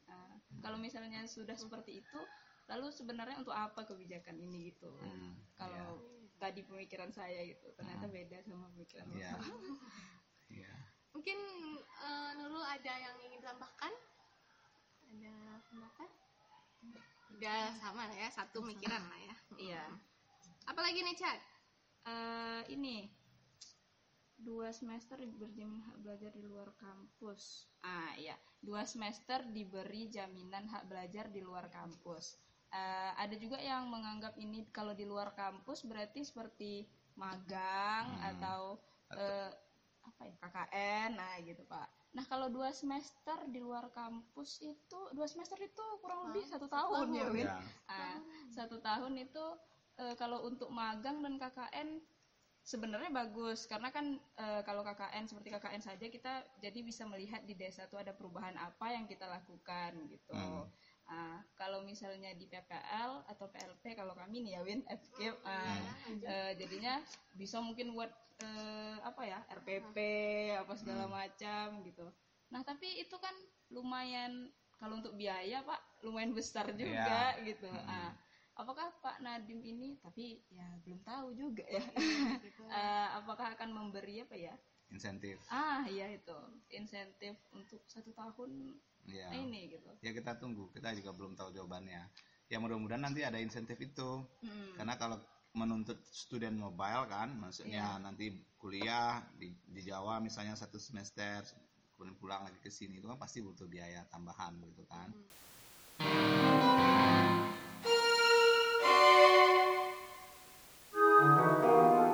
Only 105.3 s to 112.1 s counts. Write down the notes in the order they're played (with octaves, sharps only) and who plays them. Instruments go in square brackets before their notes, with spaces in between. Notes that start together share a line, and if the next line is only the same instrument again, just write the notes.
[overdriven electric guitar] D#3 G3
[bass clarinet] C4
[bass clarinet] C4 [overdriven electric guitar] B4
[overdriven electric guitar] F#2 F#3
G#2 F3
[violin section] A#4 F6
F#4 D5 C6
[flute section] E4 D#6 G6 [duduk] G#4
[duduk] D3
[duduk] E3 [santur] D#4 F#4 [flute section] E5
[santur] A#3 G4 D#5 [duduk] B3 [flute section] F4
[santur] A4